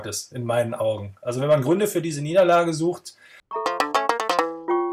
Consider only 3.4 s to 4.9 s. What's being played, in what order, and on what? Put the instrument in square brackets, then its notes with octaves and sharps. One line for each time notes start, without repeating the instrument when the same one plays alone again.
[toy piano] A4 E5 A#5 C#6
[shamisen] F3
D3
A3 C#4
A#3
A3
F3
E3
[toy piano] F4 C#5 G5 C#6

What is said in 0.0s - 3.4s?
ist, in meinen Augen. Also wenn man Gründe für diese Niederlage sucht,